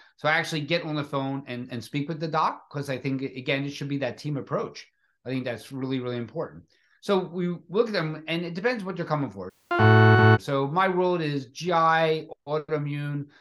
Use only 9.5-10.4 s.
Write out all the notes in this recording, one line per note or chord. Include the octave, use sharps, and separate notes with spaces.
F4
A2 F#4
A2